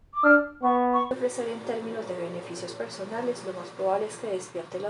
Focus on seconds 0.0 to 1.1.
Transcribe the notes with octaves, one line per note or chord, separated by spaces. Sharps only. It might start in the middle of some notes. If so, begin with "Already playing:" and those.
D6
D4 F6
B3 C#6
C#6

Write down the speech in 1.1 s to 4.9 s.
ofrecer en términos de beneficios personales, lo más probable es que despierte la